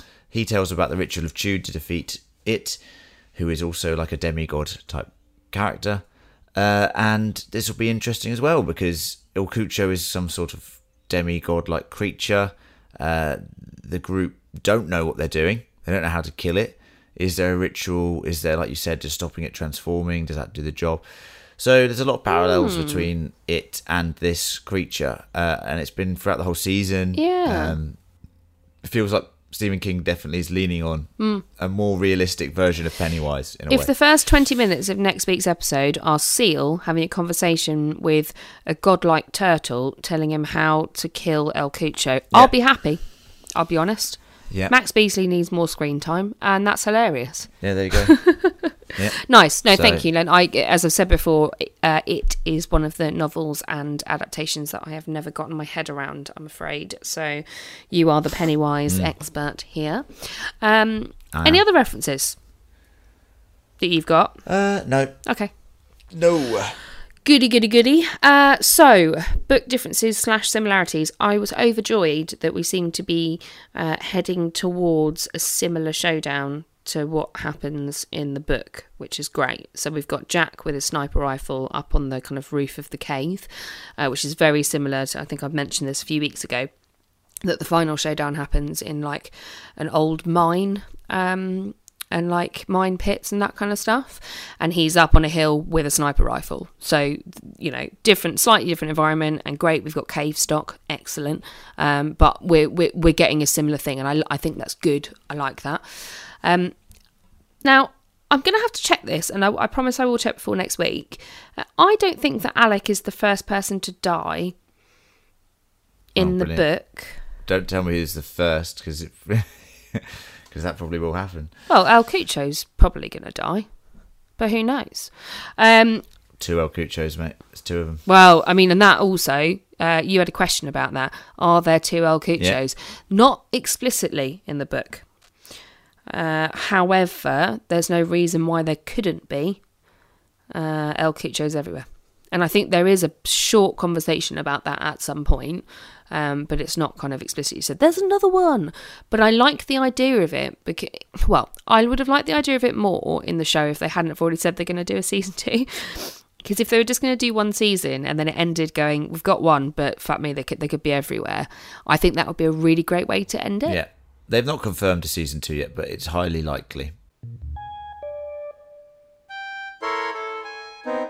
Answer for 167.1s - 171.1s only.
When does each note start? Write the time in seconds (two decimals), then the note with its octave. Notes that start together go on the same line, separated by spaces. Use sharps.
167.23 A#2
167.42 D2
167.56 G#5
168.03 D5
169.30 G5
169.82 E4 A4 A#4 C#5 C6
170.14 A4
170.44 G#5
170.86 B3 C4 D#4